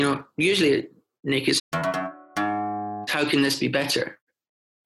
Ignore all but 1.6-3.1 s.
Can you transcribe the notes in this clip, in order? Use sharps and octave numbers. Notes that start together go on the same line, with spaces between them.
E2
F#2
F#2
G#2